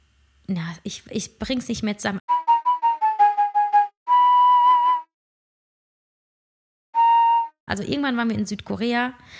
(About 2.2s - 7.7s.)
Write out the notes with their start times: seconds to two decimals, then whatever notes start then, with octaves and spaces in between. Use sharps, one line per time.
2.29 B5
2.48 A#5
2.66 B5
2.83 A#5
3.02 A5
3.19 G#5
3.37 G#5
3.55 G#5
3.73 G#5
4.09 B5
6.95 A#5